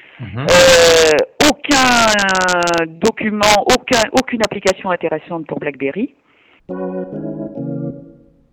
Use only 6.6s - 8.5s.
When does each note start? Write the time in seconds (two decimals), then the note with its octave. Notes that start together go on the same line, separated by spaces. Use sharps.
6.69 F#3 C#4 F#4 B4
7.12 D#3 G#3 C#4 E4
7.55 C#3 E3 A#3 C#4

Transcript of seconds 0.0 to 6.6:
Mhm. aucun document, aucun, aucune application intéressante pour BlackBerry.